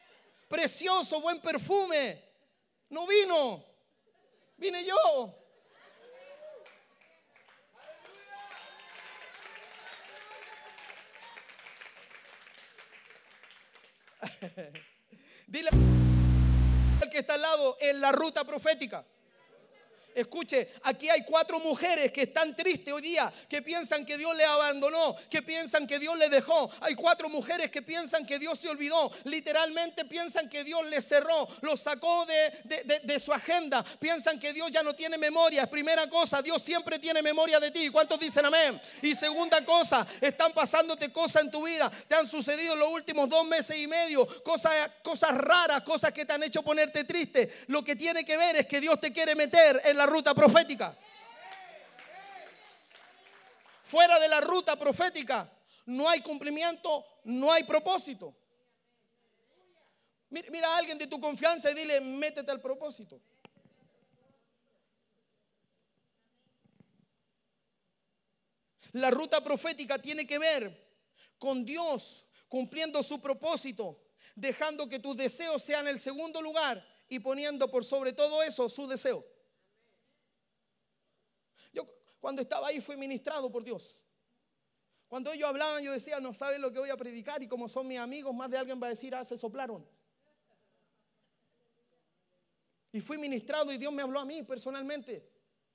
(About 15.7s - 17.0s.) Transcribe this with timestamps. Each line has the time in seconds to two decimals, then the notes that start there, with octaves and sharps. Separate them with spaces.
15.72 B1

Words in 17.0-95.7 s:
al que está al lado, en la ruta profética. Escuche, aquí hay cuatro mujeres que están tristes hoy día, que piensan que Dios le abandonó, que piensan que Dios le dejó. Hay cuatro mujeres que piensan que Dios se olvidó. Literalmente piensan que Dios le cerró, lo sacó de, de, su agenda. Piensan que Dios ya no tiene memoria. Primera cosa, Dios siempre tiene memoria de ti. ¿Cuántos dicen amén? Y segunda cosa, están pasándote cosas en tu vida. Te han sucedido los últimos dos meses y medio. Cosas, cosas raras, cosas que te han hecho ponerte triste. Lo que tiene que ver es que Dios te quiere meter en la ruta profética. Fuera de la ruta profética no hay cumplimiento, no hay propósito. Mira, a alguien de tu confianza y dile, métete al propósito. La ruta profética tiene que ver con Dios cumpliendo su propósito, dejando que tus deseos sean el segundo lugar y poniendo por sobre todo eso su deseo. Cuando estaba ahí fui ministrado por Dios. Cuando ellos hablaban, yo decía, no saben lo que voy a predicar y como son mis amigos, más de alguien va a decir, ah, se soplaron. Y fui ministrado y Dios me habló a mí personalmente.